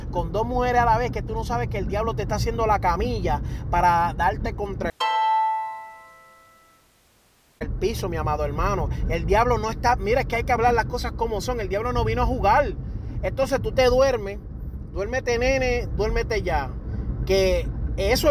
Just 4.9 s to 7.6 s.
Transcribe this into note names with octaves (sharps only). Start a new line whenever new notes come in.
C5 E5 A5 C6